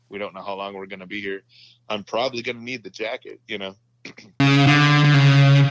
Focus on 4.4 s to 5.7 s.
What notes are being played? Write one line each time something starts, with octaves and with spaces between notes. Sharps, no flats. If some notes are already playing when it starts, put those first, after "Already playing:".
Already playing: C#3
D3
D3
C#3